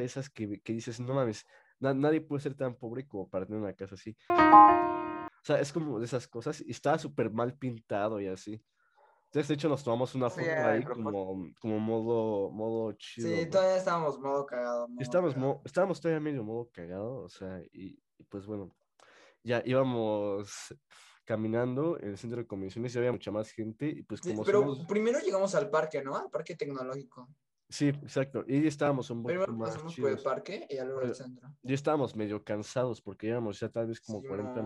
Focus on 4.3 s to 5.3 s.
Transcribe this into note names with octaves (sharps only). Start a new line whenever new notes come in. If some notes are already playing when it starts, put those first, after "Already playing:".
Already playing: F4
D#4
D#4 G#5 C6
F4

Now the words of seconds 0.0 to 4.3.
de esas que, que dices, no mames, na- nadie puede ser tan pobre como para tener una casa así.